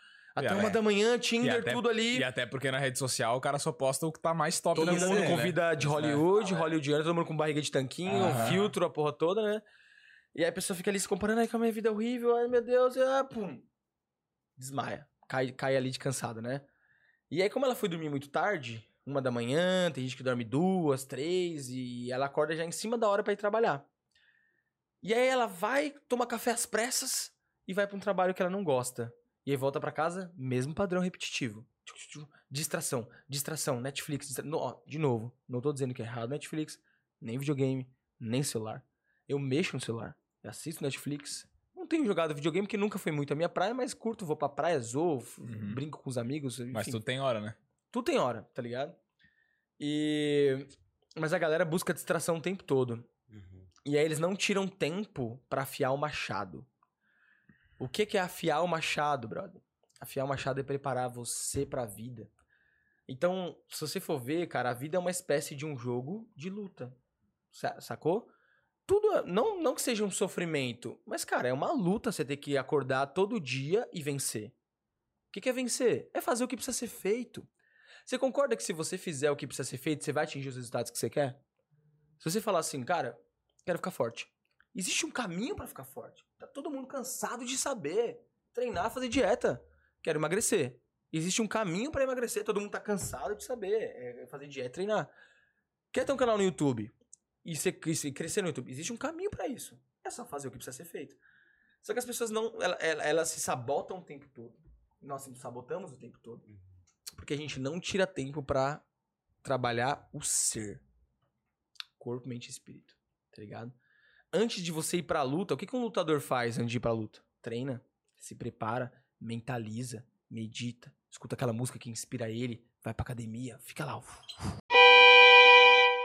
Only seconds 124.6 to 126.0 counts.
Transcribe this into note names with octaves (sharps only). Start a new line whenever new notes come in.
B4 G5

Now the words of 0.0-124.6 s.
Até uma até- da manhã, Tinder, até- tudo ali. E até porque na rede social o cara só posta o que tá mais top Todo da vida mundo né? convida de Hollywood, hollywoodiano, todo mundo com barriga de tanquinho, filtro, a porra toda, né? E aí a pessoa fica ali se comparando, ai, que a minha vida é horrível, ai meu Deus, e, ah, pum. Desmaia. Cai, cai ali de cansado, né? E aí, como ela foi dormir muito tarde, uma da manhã, tem gente que dorme duas, três, e ela acorda já em cima da hora pra ir trabalhar. E aí ela vai, toma café às pressas e vai pra um trabalho que ela não gosta. E aí volta pra casa, mesmo padrão repetitivo. Distração, distração, Netflix, distra... no, ó, de novo, não tô dizendo que é errado Netflix, nem videogame, nem celular. Eu mexo no celular, eu assisto Netflix. Não tenho jogado videogame que nunca foi muito a minha praia, mas curto, vou pra praia, zoo, Uhum. brinco com os amigos, enfim. Mas tudo tem hora, né? Tudo tem hora, tá ligado? E mas a galera busca distração o tempo todo. Uhum. E aí eles não tiram tempo pra afiar o machado. O que que é afiar o machado, brother? Afiar o machado é preparar você pra vida. Então, se você for ver, cara, a vida é uma espécie de um jogo de luta. Sa- Sacou? Tudo, não, não que seja um sofrimento, mas, cara, é uma luta você ter que acordar todo dia e vencer. O que que é vencer? É fazer o que precisa ser feito. Você concorda que se você fizer o que precisa ser feito, você vai atingir os resultados que você quer? Se você falar assim, cara, quero ficar forte. Existe um caminho pra ficar forte. Tá todo mundo cansado de saber. Treinar, fazer dieta. Quero emagrecer. Existe um caminho pra emagrecer. Todo mundo tá cansado de saber. É fazer dieta, treinar. Quer ter um canal no YouTube e você e crescer no YouTube? Existe um caminho pra isso. É só fazer o que precisa ser feito. Só que as pessoas não, ela- ela- elas se sabotam o tempo todo. Nós nos sabotamos o tempo todo. Porque a gente não tira tempo pra trabalhar o ser. Corpo, mente e espírito. Tá ligado? Antes de você ir pra luta, o que, que um lutador faz antes de ir pra luta? Treina, se prepara, mentaliza, medita, escuta aquela música que inspira ele, vai pra academia, fica lá,